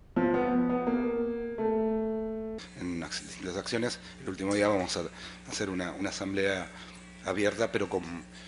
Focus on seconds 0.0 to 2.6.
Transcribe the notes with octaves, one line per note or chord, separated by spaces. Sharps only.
F3
B3
B3
A#3
A3